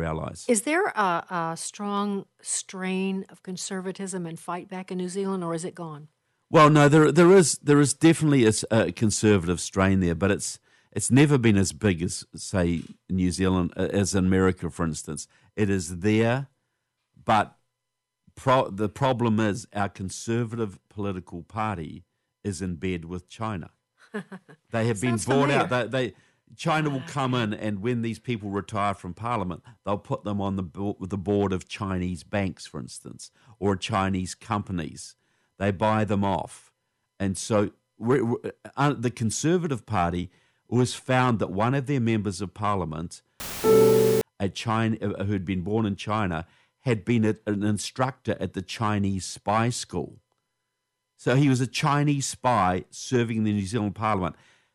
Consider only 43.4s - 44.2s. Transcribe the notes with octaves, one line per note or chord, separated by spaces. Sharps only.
B2 G3 C#4 A4